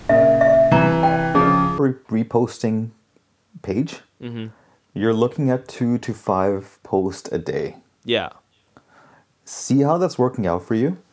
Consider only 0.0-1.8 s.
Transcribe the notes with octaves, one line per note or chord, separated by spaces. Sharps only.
A#2 C#3 E5
E5
C3 E3 A#5
G5
C#3 F3 G#4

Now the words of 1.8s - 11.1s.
re- reposting page, Mm-hmm. you're looking at two to five posts a day. yeah See how that's working out for you.